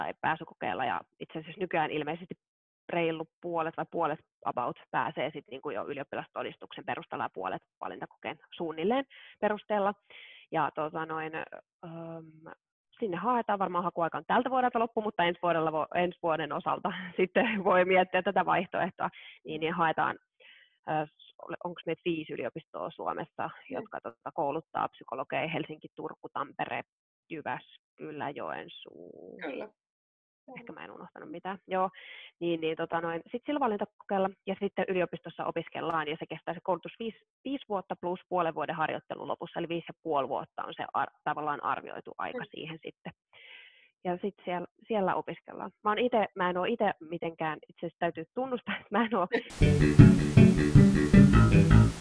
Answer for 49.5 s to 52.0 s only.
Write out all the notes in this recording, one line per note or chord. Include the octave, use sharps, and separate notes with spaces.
F#2 D3
D2
C#3 F#3 A3
D2
C#3 F#3 A3
D2
C#3 G3
D2
C#3 G3
A1
G2 E3
A1